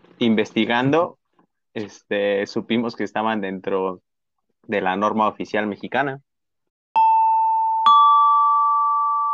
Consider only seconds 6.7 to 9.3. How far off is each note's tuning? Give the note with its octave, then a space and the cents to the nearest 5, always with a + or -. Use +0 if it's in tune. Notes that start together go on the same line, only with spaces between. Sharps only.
A5 +20
D6 -20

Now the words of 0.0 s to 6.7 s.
investigando, este, supimos que estaban dentro de la norma oficial mexicana.